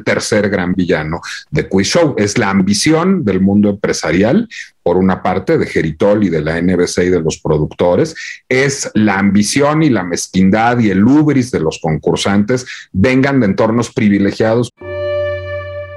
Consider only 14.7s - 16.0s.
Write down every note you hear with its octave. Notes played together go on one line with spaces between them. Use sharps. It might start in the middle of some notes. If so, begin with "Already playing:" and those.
F#2 D5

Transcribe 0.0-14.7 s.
tercer gran villano de Quiz. Es la ambición del mundo empresarial, por una parte, de Geritol y de la NBC y de los productores, es la ambición y la mezquindad y el ubris de los concursantes vengan de entornos privilegiados